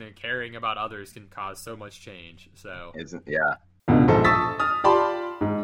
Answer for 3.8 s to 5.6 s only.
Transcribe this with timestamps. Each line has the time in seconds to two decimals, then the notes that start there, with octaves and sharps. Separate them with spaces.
3.88 C#2 B2 D3
4.08 A#1 G#2 A4 C5
4.24 A5 C#6 D#6 E6 A6 B6
4.60 D#6 F6 A6
4.84 F4 G4 D5 A5 B5 C6
5.41 G#2